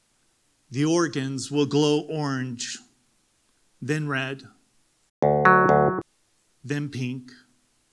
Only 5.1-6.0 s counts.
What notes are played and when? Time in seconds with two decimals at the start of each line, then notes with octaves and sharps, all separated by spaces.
5.22 D2
5.45 F#3
5.69 D2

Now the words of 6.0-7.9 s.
then pink,